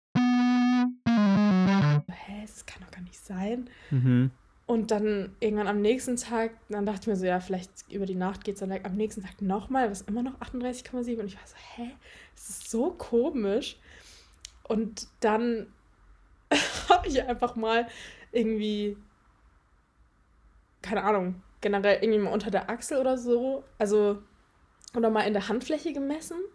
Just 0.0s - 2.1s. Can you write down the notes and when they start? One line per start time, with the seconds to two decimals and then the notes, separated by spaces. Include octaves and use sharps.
0.16 B3
1.07 A#3
1.17 G#3
1.26 G3
1.37 G#3
1.51 F#3
1.67 G3
1.82 D3